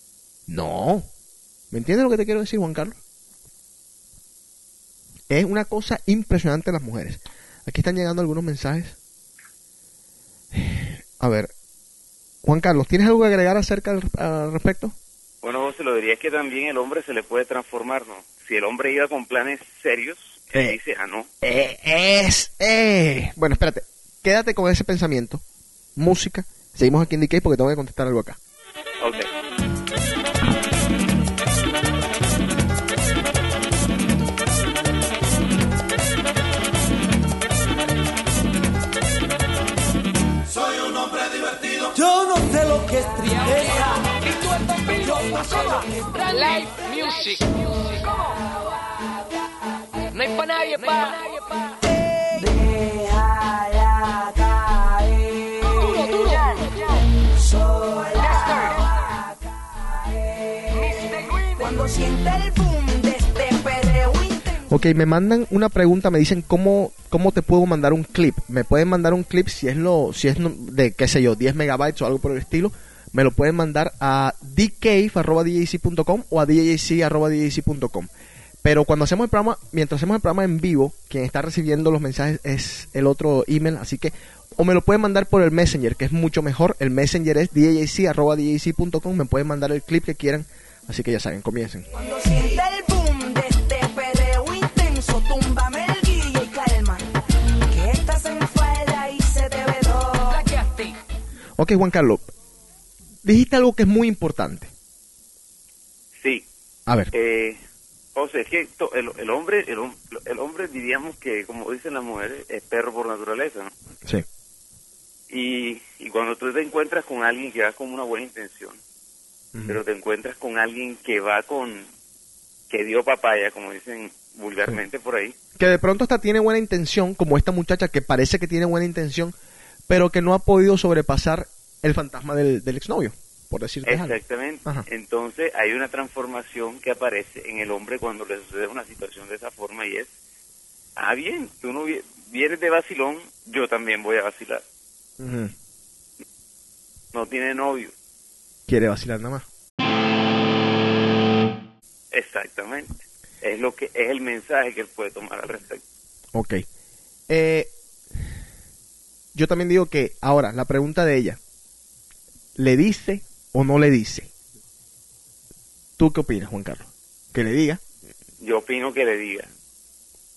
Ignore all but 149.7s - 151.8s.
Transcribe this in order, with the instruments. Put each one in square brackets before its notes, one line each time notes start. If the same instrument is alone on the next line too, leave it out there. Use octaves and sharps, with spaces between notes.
[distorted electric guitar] A2 C4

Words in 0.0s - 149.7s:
No. ¿Me entiendes lo que te quiero decir, Juan Carlos? Es una cosa impresionante las mujeres. Aquí están llegando algunos mensajes. A ver, Juan Carlos, ¿tienes algo que agregar acerca al, al respecto? Bueno, José, lo diría que también el hombre se le puede transformar, ¿no? Si el hombre iba con planes serios, él Eh. dice, ah, no. Eh, es, eh. Bueno, espérate. Quédate con ese pensamiento. Música. Seguimos aquí en DK porque tengo que contestar algo acá. Ok. Soy un hombre divertido. Yo no sé lo que es tristeza. Y tú estás ¿cómo? Live music. No hay pa' nadie, pa. Cuando de este. Ok, me mandan una pregunta, me dicen cómo, cómo te puedo mandar un clip. Me pueden mandar un clip si es lo, si es de qué sé yo, 10 megabytes o algo por el estilo. Me lo pueden mandar a dcave.com o a djc.com. Pero cuando hacemos el programa, mientras hacemos el programa en vivo, quien está recibiendo los mensajes es el otro email, así que o me lo pueden mandar por el Messenger, que es mucho mejor. El Messenger es djc.com, me pueden mandar el clip que quieran, así que ya saben, comiencen. Cuando sienta el boom de este perreo intenso, túmbame el guille y calma. Que estás en falda y se te ve todo. Ok, Juan Carlos, dijiste algo que es muy importante. Sí. A ver. Eh, José, es que to- el, el hombre, el, hom- el hombre diríamos que, como dicen las mujeres, es perro por naturaleza, ¿no? Sí. Y, y cuando tú te encuentras con alguien que va con una buena intención, pero te encuentras con alguien que va con, que dio papaya, como dicen vulgarmente por ahí, Que de pronto hasta tiene buena intención, como esta muchacha que parece que tiene buena intención, pero que no ha podido sobrepasar el fantasma del, del exnovio, por decirte. Exactamente. Entonces hay una transformación que aparece en el hombre cuando le sucede una situación de esa forma y es, ah, bien, tú no vi- vienes de vacilón, yo también voy a vacilar. No tiene novio. Quiere vacilar nada más.